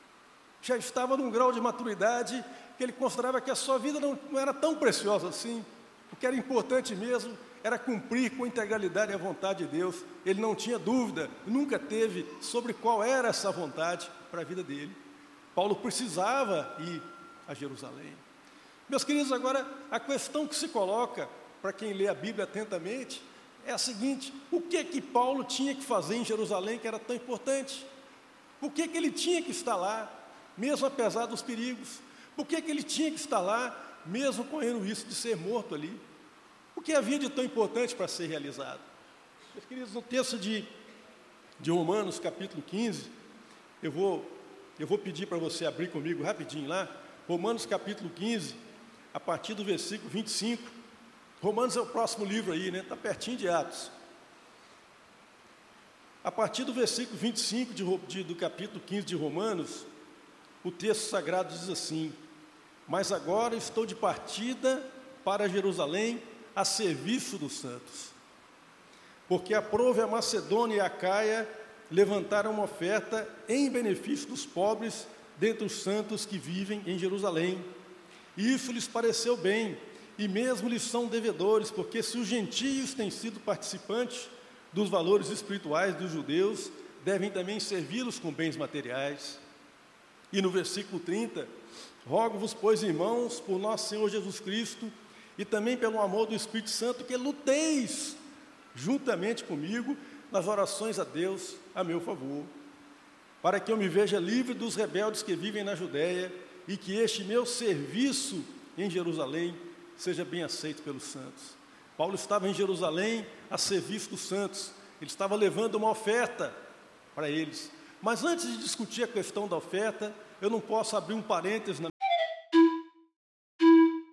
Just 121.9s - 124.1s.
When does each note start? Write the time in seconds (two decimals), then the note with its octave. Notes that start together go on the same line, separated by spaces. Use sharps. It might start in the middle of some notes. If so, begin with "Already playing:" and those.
122.01 G5
122.09 F5
122.17 E5
122.52 E4
123.60 E4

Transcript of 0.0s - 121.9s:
já estava num grau de maturidade que ele considerava que a sua vida não, não era tão preciosa assim. O que era importante mesmo era cumprir com integralidade a vontade de Deus. Ele não tinha dúvida, nunca teve sobre qual era essa vontade para a vida dele. Paulo precisava ir a Jerusalém. Meus queridos, agora a questão que se coloca para quem lê a Bíblia atentamente é a seguinte: o que que Paulo tinha que fazer em Jerusalém que era tão importante? Por que, que ele tinha que estar lá, mesmo apesar dos perigos? Por que, que ele tinha que estar lá, mesmo correndo o risco de ser morto ali? O que havia de tão importante para ser realizado? Meus queridos, no texto de, de Romanos, capítulo 15, eu vou eu vou pedir para você abrir comigo rapidinho lá, Romanos capítulo 15, a partir do versículo 25. Romanos é o próximo livro aí, né? Está pertinho de Atos. A partir do versículo 25 de, de, do capítulo 15 de Romanos, o texto sagrado diz assim: Mas agora estou de partida para Jerusalém a serviço dos santos, porque aprove a Macedônia e a Caia levantaram uma oferta em benefício dos pobres dentre os santos que vivem em Jerusalém. Isso lhes pareceu bem, e mesmo lhes são devedores, porque se os gentios têm sido participantes dos valores espirituais dos judeus, devem também servi-los com bens materiais. E no versículo 30, rogo-vos, pois, irmãos, por nosso Senhor Jesus Cristo, e também pelo amor do Espírito Santo, que luteis juntamente comigo nas orações a Deus a meu favor, para que eu me veja livre dos rebeldes que vivem na Judéia e que este meu serviço em Jerusalém seja bem aceito pelos santos. Paulo estava em Jerusalém a serviço dos santos, ele estava levando uma oferta para eles. Mas antes de discutir a questão da oferta, eu não posso abrir um parênteses na